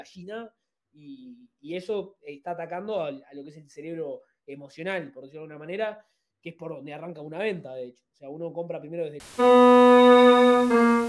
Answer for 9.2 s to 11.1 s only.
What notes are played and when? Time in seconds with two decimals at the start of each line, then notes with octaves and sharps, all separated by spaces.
9.39 B3
10.70 A#3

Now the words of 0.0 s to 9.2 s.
gallina y, eso está atacando a, lo que es el cerebro emocional, por decirlo de alguna manera, que es por donde arranca una venta, de hecho. O sea, uno compra primero desde